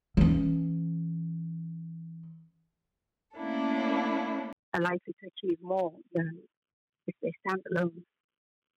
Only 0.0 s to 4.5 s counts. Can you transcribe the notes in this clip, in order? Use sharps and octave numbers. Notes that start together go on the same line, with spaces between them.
E3 C#4
A3 A#3 C#4 D4 E4 A4